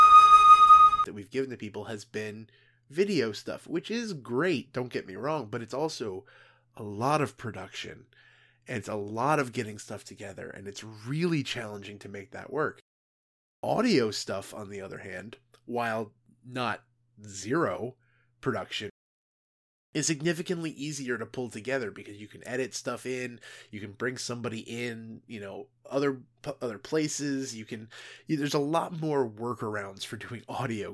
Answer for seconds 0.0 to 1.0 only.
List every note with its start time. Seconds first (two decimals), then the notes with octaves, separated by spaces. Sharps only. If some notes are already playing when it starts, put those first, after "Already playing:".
Already playing: D#6
0.68 D#6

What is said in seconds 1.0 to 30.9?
that we've given to people has been video stuff, which is great, don't get me wrong, but it's also a lot of production and it's a lot of getting stuff together and it's really challenging to make that work. Audio stuff, on the other hand, while not zero production, is significantly easier to pull together because you can edit stuff in, you can bring somebody in, you know, other other places, you can there's a lot more workarounds for doing audio